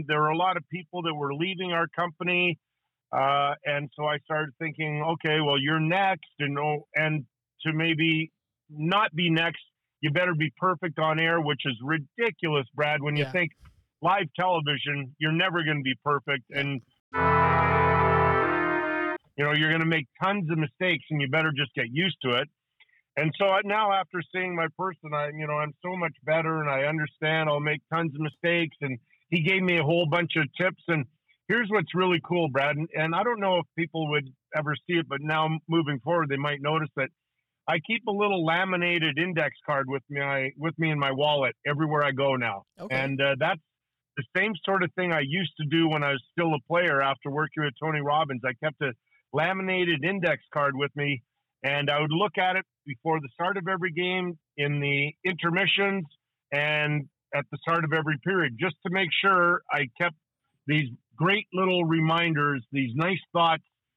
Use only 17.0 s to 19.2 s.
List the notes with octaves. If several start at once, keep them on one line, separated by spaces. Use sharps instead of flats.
F2 C3 E3 A4 B4
G#4 A#4
A4 B4
G4 A4
D#4 F4
D#4 F4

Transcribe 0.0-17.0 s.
There were a lot of people that were leaving our company. Uh, and so I started thinking, okay, well, you're next. And, oh, and to maybe not be next, you better be perfect on air, which is ridiculous, Brad, when you Yeah. think live television, you're never going to be perfect. And,